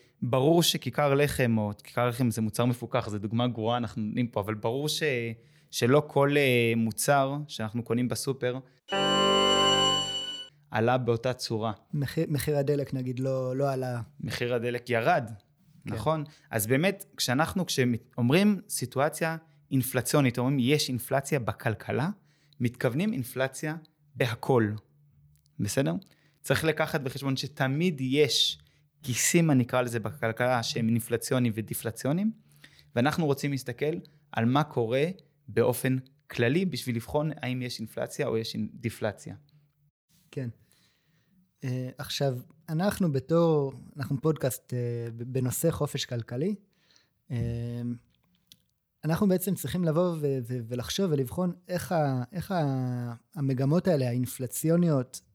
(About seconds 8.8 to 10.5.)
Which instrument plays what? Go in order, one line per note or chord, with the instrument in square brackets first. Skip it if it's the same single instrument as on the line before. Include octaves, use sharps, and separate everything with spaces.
[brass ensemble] G1 C5 [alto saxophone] G3 [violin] F#6